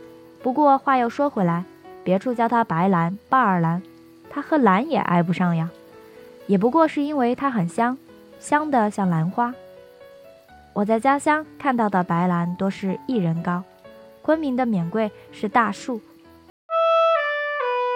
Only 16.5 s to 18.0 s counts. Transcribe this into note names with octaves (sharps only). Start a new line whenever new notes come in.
E5
D5
B4